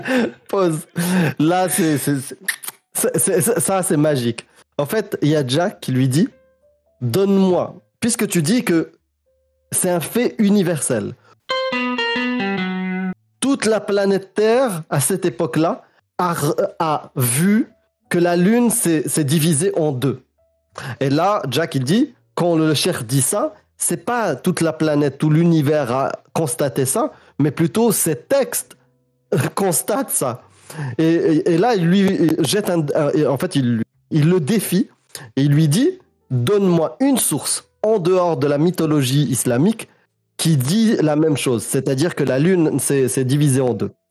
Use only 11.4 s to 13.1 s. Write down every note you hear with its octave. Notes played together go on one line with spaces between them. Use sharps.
C5
B3
A#4
B3
G3
F#3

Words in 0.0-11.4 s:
pause. Là, c'est, ça, c'est magique. En fait, il y a Jack qui lui dit Donne-moi, puisque tu dis que c'est un fait universel.